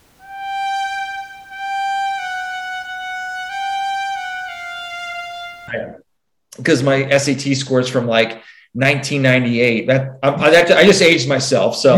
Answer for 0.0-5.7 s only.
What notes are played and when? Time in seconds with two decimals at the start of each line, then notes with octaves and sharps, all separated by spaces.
0.21 G5
1.52 G5
2.18 F#5
2.84 F#5
3.50 G5
4.16 F#5
4.48 F5
5.14 F5